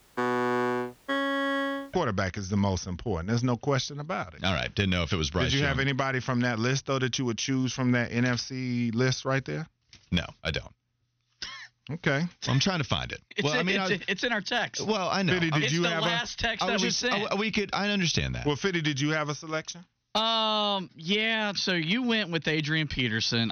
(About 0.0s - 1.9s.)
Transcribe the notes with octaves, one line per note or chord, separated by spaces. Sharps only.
B2
C#4